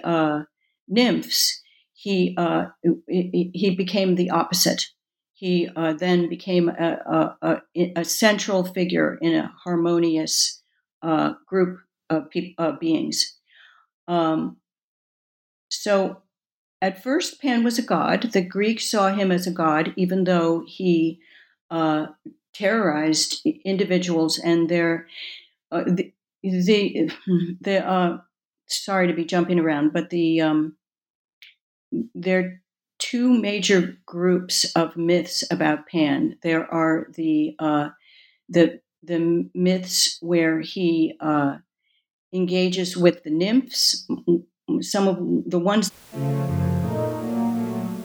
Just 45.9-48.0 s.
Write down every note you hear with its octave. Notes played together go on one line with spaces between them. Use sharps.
C#3 F3 A3
F#2 C#3 F3
A#2 A3 D#4
A#2 F#3 A#3
A#2 F#3 A3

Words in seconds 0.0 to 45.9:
uh, nymphs, he uh, he became the opposite he uh, then became a, a, a, a, central figure in a harmonious uh, group of pe- beings. Um, so, at first, Pan was a god. The Greeks saw him as a god, even though he uh, terrorized individuals and their uh, the the, the uh, sorry to be jumping around, but the um, their two major groups of myths about Pan. There are the uh, the the myths where he uh, engages with the nymphs. Some of the ones